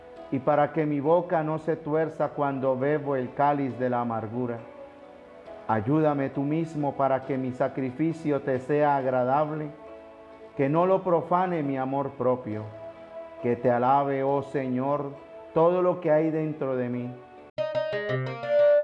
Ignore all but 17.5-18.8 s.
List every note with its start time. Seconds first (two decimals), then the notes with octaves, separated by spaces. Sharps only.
17.58 D#4
17.75 D#4
17.93 G#3
18.09 C3
18.26 A#3
18.43 D4
18.59 A#3